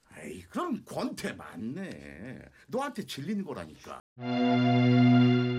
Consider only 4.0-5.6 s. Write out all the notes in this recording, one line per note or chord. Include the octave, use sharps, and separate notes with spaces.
B2 F5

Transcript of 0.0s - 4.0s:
에이 그럼 권태 많네. 너한테 질린 거라니까.